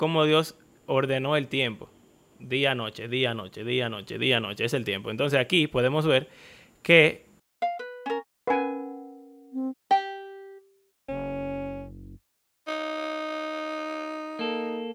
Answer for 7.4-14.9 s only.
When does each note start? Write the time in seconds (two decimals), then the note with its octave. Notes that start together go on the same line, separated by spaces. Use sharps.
7.62 F5
7.79 B4
8.06 C#4 A#4
8.47 C#4 A#4 B4 F#5 G#5
9.53 C4
9.91 G4
11.09 F#1 C#4
12.68 D#4
14.39 A#3 A4